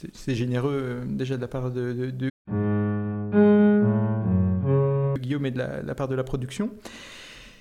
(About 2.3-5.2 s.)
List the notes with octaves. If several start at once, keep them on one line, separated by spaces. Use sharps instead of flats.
G#2
G#3
A2
F#2
C#3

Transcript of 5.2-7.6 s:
Guillaume et de la, part de la production.